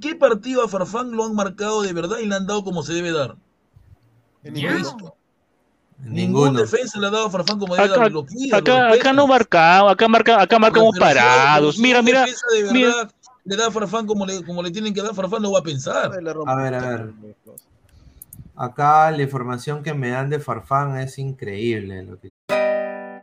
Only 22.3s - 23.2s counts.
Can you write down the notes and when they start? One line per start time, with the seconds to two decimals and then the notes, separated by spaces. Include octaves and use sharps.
22.49 G3 B3 D#5 G5